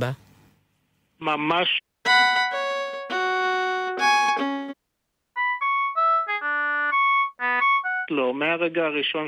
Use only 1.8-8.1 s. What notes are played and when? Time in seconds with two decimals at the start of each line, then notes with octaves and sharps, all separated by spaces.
2.05 F#5 B5
2.51 C#5
3.10 F#4
3.99 G#5 C#6
4.39 C#4
5.37 B5
5.61 C#6
5.96 E5
6.28 G#4
6.42 D4
6.92 C#6
7.41 B3
7.61 C#6
7.85 F#5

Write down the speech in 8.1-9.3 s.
לא. מהרגע הראשון